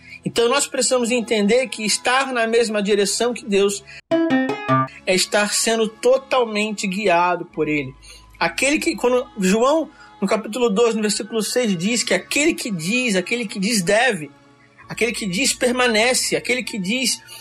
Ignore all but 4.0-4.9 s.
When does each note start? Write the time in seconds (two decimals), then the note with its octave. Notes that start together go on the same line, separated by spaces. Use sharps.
4.11 E4
4.30 C4
4.49 G#4
4.68 C3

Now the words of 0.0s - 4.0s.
Então nós precisamos entender que estar na mesma direção que Deus